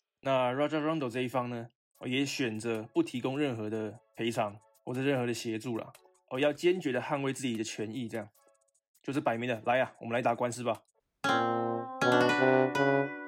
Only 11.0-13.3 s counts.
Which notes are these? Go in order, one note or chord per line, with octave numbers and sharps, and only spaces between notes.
A#2 C4 C#4
B2 C#4
D4
F#4
B4
C3
C#3 B4